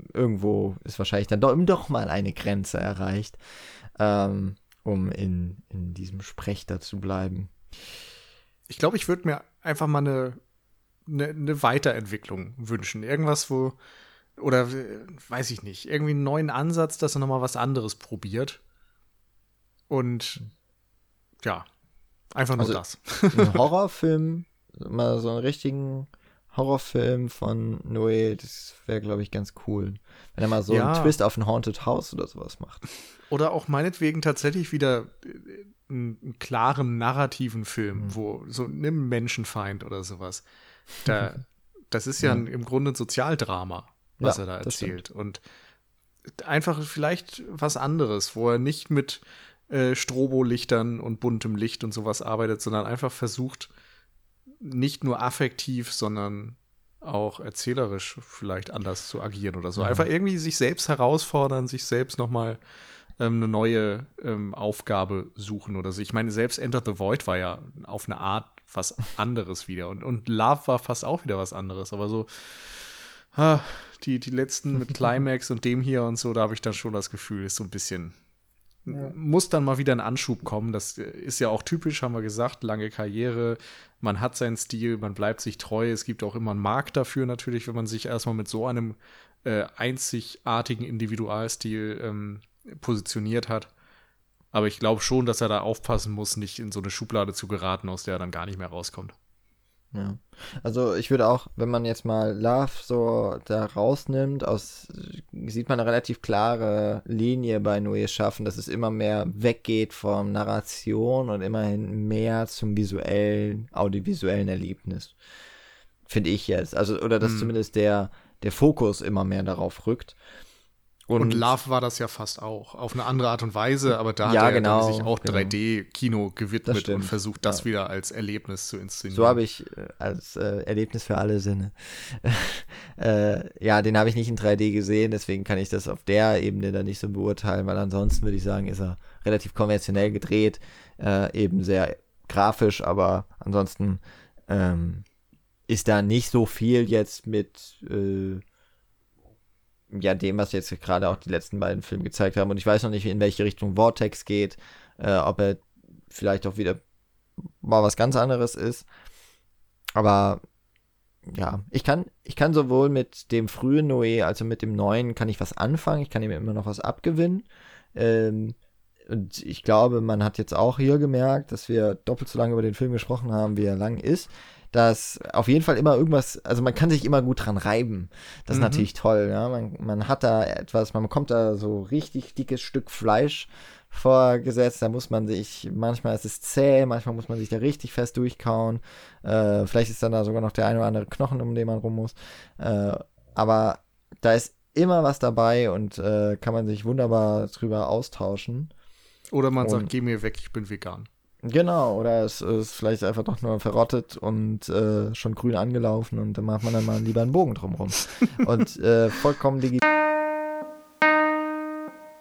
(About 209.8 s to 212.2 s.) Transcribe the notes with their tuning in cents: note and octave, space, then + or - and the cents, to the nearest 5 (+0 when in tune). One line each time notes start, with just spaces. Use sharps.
D#4 -30
D#4 -15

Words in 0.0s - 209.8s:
irgendwo ist wahrscheinlich dann doch, doch mal eine Grenze erreicht. Ähm, um in, in diesem Sprech da zu bleiben. Ich glaube, ich würde mir einfach mal eine, eine, eine, Weiterentwicklung wünschen. Irgendwas, wo, oder weiß ich nicht, irgendwie einen neuen Ansatz, dass er nochmal was anderes probiert. Und ja, einfach nur also, das. ein Horrorfilm, mal so einen richtigen Horrorfilm von Noé, das wäre, glaube ich, ganz cool. Wenn er mal so ja. einen Twist auf ein Haunted House oder sowas macht. Oder auch meinetwegen tatsächlich wieder äh, einen, einen klaren narrativen Film, mhm. wo so nimm Menschenfeind oder sowas. Da, das ist ja, ja. Ein, im Grunde ein Sozialdrama, was ja, er da erzählt. Und einfach vielleicht was anderes, wo er nicht mit äh, Strobolichtern und buntem Licht und sowas arbeitet, sondern einfach versucht, nicht nur affektiv, sondern auch erzählerisch vielleicht anders zu agieren oder so. Ja. Einfach irgendwie sich selbst herausfordern, sich selbst nochmal ähm, eine neue ähm, Aufgabe suchen oder so. Ich meine, selbst Enter the Void war ja auf eine Art was anderes wieder. Und, und Love war fast auch wieder was anderes. Aber so, ah, die, die letzten mit Climax und dem hier und so, da habe ich dann schon das Gefühl, ist so ein bisschen ja. muss dann mal wieder ein Anschub kommen. Das ist ja auch typisch, haben wir gesagt, lange Karriere. Man hat seinen Stil, man bleibt sich treu. Es gibt auch immer einen Markt dafür natürlich, wenn man sich erstmal mit so einem äh, einzigartigen Individualstil ähm, positioniert hat. Aber ich glaube schon, dass er da aufpassen muss, nicht in so eine Schublade zu geraten, aus der er dann gar nicht mehr rauskommt. Ja. Also ich würde auch, wenn man jetzt mal Love so da rausnimmt, aus sieht man eine relativ klare Linie bei Noé schaffen, dass es immer mehr weggeht vom Narration und immerhin mehr zum visuellen, audiovisuellen Erlebnis. Finde ich jetzt. Also, oder dass hm. zumindest der, der Fokus immer mehr darauf rückt. Und, und, Love war das ja fast auch. Auf eine andere Art und Weise, aber da ja, hat er genau, sich auch genau. 3D-Kino gewidmet und versucht, das ja. wieder als Erlebnis zu inszenieren. So habe ich äh, als äh, Erlebnis für alle Sinne. äh, ja, den habe ich nicht in 3D gesehen, deswegen kann ich das auf der Ebene dann nicht so beurteilen, weil ansonsten würde ich sagen, ist er relativ konventionell gedreht, äh, eben sehr grafisch, aber ansonsten ähm, ist da nicht so viel jetzt mit äh, ja, dem, was jetzt gerade auch die letzten beiden Filme gezeigt haben. Und ich weiß noch nicht, in welche Richtung Vortex geht, äh, ob er vielleicht auch wieder mal was ganz anderes ist. Aber ja, ich kann, ich kann sowohl mit dem frühen Noé als auch mit dem neuen kann ich was anfangen. Ich kann ihm immer noch was abgewinnen. Ähm, und ich glaube, man hat jetzt auch hier gemerkt, dass wir doppelt so lange über den Film gesprochen haben, wie er lang ist. Dass auf jeden Fall immer irgendwas, also man kann sich immer gut dran reiben. Das ist mhm. natürlich toll, ja. Man, man hat da etwas, man bekommt da so richtig dickes Stück Fleisch vorgesetzt. Da muss man sich, manchmal ist es zäh, manchmal muss man sich da richtig fest durchkauen. Äh, vielleicht ist dann da sogar noch der eine oder andere Knochen, um den man rum muss. Äh, aber da ist immer was dabei und äh, kann man sich wunderbar drüber austauschen. Oder man und, sagt, geh mir weg, ich bin vegan. Genau, oder es ist vielleicht einfach doch nur verrottet und äh, schon grün angelaufen und dann macht man dann mal lieber einen Bogen drumherum. und äh, vollkommen legitim.